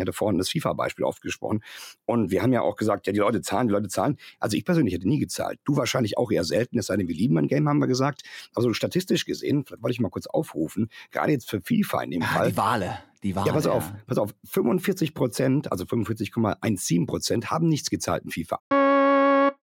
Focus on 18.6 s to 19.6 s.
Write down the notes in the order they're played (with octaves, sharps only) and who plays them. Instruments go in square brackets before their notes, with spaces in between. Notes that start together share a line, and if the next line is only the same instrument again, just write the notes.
[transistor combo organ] C#4